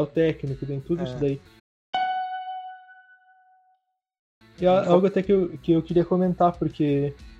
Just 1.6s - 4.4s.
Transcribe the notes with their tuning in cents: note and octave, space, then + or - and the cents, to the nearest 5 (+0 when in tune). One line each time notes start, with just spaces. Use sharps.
F#5 +10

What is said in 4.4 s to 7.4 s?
E é algo até que eu, que eu queria comentar, porque